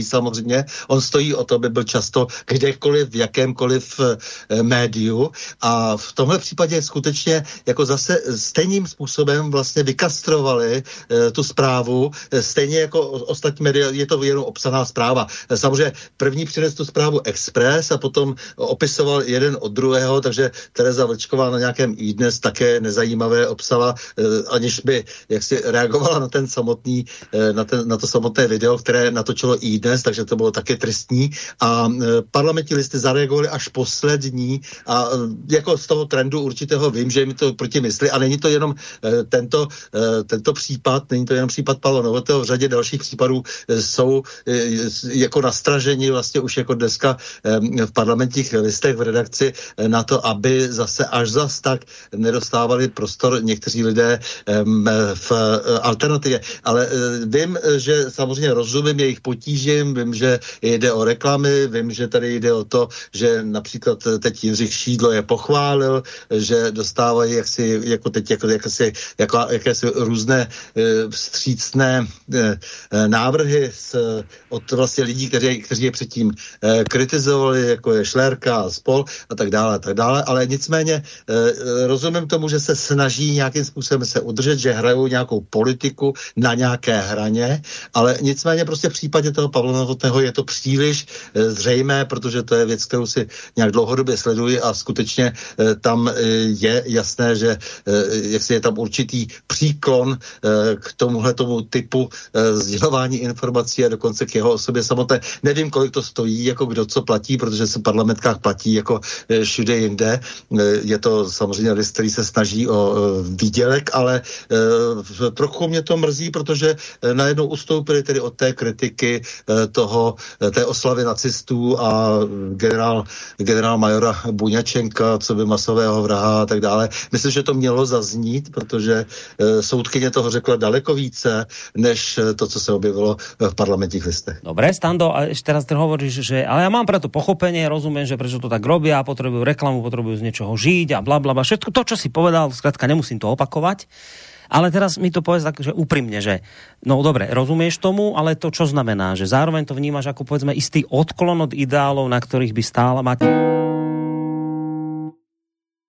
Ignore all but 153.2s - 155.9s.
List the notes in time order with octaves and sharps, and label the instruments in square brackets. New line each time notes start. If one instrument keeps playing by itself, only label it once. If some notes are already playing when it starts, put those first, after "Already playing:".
[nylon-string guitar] D#3 B3 D#4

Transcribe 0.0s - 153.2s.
samozřejmě. On stojí o to, aby byl často kdekoliv, v jakémkoliv e, médiu a v tomhle případě skutečně jako zase stejným způsobem způsobem vlastně vykastrovali e, tu zprávu, e, stejně jako ostatní média, je to jenom obsaná zpráva. E, samozřejmě první přines tu zprávu Express a potom opisoval jeden od druhého, takže Tereza Vlčková na nějakém i dnes také nezajímavé obsala, e, aniž by jak si reagovala na ten samotný, e, na, ten, na to samotné video, které natočilo i dnes, takže to bylo také tristní a e, parlamentní listy zareagovali až poslední a e, jako z toho trendu určitého vím, že mi to proti mysli a není to jenom Eh, tento, eh, tento případ, není to jenom případ Pavla Novotného, v řadě dalších případů eh, jsou jako nastražení vlastně už jako dneska v parlamentních listech v redakci na to, aby zase až zas tak nedostávali prostor někteří lidé v alternativě. Ale vím, že samozřejmě rozumím jejich potížím, vím, že jde o reklamy, vím, že tady jde o to, že například teď Jindřich Šídlo je pochválil, že dostávají jaksi, jako teď jako, jako si jako, jakési různé e, vstřícné e, návrhy z, od vlastně lidí, kteří, kteří je předtím kritizovali, jako je Šlerka a spol a tak dále, a tak dále, ale nicméně rozumím tomu, že se snaží nějakým způsobem se udržet, že hrajou nějakou politiku na nějaké hraně, ale nicméně prostě v případě toho Pavla Novotného je to příliš zřejmé, protože to je věc, kterou si nějak dlouhodobě sleduji a skutečně tam je jasné, že jak si je tam určitý příklon eh, k tomuhle tomu typu eh, sdělování informací a dokonce k jeho osobě samotné. Nevím, kolik to stojí, jako kdo co platí, protože se v parlamentkách platí jako eh, všude jinde. Je to samozřejmě list, který se snaží o výdělek, ale trochu mě to mrzí, protože najednou ustoupili tedy od té kritiky toho, té oslavy nacistů a generál, generál majora Buňačenka, co by masového vraha a tak dále. Myslím, že to mělo zaznít, protože protože e, soudkyně toho řekla daleko více, než e, to, co se objevilo v parlamentních listech. Dobre, Stando, a ešte teraz ty hovoríš, že ale ja mám preto pochopenie, rozumiem, že prečo to tak robia, potrebujú reklamu, potrebujú z niečoho žiť a bla bla bla. Všetko to, čo si povedal, skrátka nemusím to opakovať. Ale teraz mi to povedz tak, že úprimne, že no dobre, rozumieš tomu, ale to čo znamená? Že zároveň to vnímaš ako povedzme istý odklon od ideálov, na ktorých by stála mať